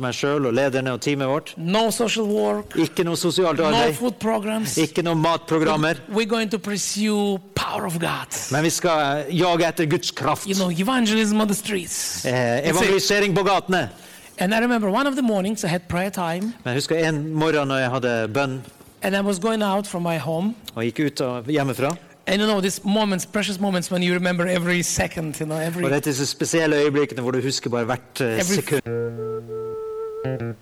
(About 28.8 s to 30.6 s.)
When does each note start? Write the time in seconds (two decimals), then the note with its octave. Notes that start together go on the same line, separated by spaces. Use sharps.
28.86 A#2 A#4
29.17 A4
29.48 A4
30.25 C3
30.40 A#2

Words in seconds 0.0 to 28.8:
meg sjøl og lederne og teamet vårt no social work, ikke noe sosialt no arbeid, food programs. ikke noe matprogrammer. We're going to pursue power of God. Men vi skal jage etter Guds kraft. You know, evangelism on the streets. Eh, evangelisering på gatene. And I remember one of the mornings I had prayer time, Men husker en morgen når jeg hadde bønn and I was going out from my home. og gikk ut av hjemmefra. And you know, these moments, precious moments when you remember every second, you know, every, Og det er disse spesielle øyeblikkene hvor du husker bare hvert eh, every sekund.